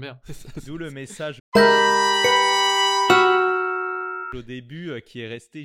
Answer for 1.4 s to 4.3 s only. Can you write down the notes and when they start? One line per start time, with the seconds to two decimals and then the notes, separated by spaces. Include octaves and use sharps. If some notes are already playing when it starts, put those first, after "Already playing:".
1.55 G#3 G4 A#4 E5 A#5 B5 G6 A#6
2.24 B4 C#7
3.10 F#4 E6 F6 E7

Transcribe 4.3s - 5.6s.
au début euh, qui est resté